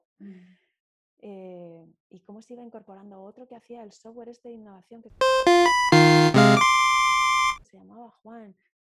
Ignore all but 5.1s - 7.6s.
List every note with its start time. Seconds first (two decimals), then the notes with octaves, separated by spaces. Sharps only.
5.21 C5
5.47 F4
5.66 B5
5.92 D#3 F4 C7
6.34 C3 G#3 F5
6.57 C6 D6